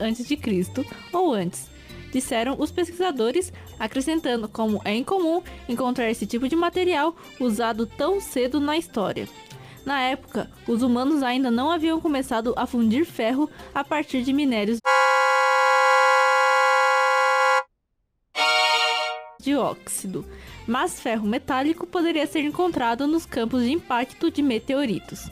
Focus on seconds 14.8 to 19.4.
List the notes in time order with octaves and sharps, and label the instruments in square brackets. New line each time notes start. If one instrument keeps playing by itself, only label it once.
[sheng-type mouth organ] C5 G#5 B5 C#6 F6
[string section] A#4 D#5 F#5 C#6 F6